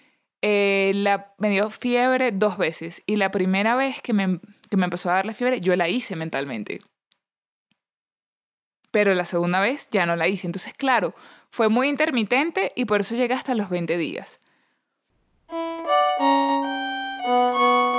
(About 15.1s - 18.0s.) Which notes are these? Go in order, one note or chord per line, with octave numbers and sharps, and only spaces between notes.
E4
D5 F#5
C#4 A#5
G5
B3 F#5
B3 C#6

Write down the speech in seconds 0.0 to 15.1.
eh, me dio fiebre dos veces. Y la primera vez que me, que me empezó a dar la fiebre, yo la hice mentalmente pero la segunda vez ya no la hice. Entonces, claro, fue muy intermitente y por eso llegué hasta los 20 días.